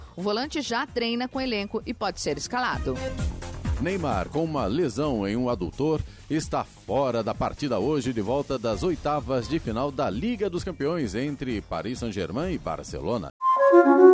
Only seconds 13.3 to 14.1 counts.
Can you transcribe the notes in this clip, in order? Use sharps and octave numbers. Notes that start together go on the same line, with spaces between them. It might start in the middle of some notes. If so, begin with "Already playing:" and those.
C6
C#5
F4
C#4
F#4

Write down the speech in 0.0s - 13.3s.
O volante já treina com o elenco e pode ser escalado. Neymar, com uma lesão em um adutor, está fora da partida hoje de volta das oitavas de final da Liga dos Campeões entre Paris Saint-Germain e Barcelona.